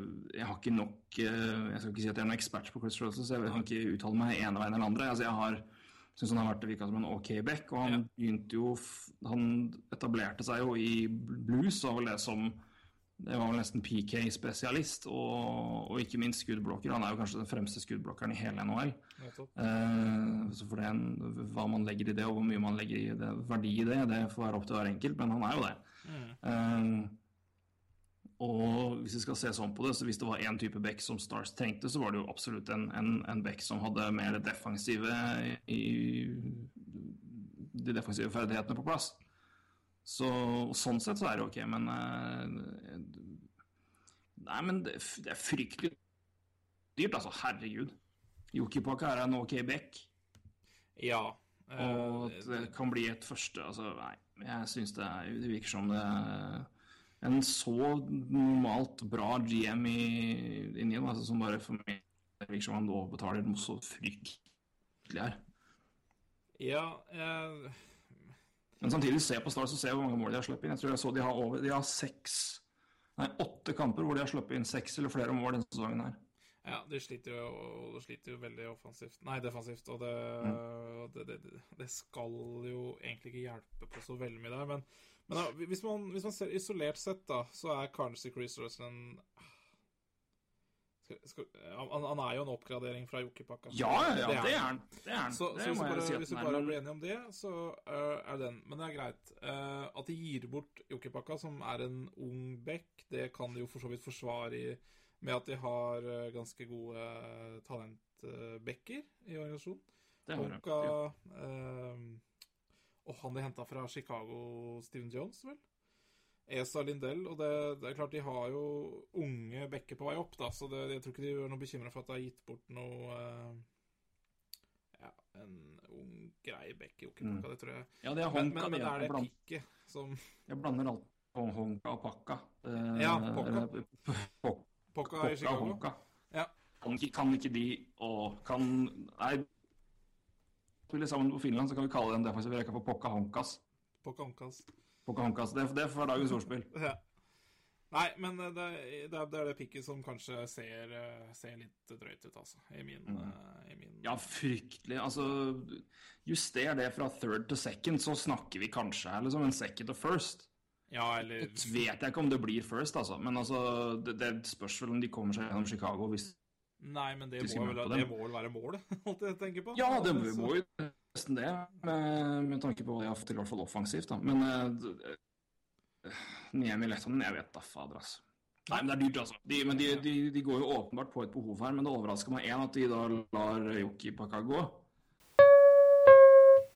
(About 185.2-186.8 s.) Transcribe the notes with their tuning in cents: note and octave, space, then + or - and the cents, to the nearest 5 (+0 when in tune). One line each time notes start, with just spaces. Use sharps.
C#5 +30
C#5 -45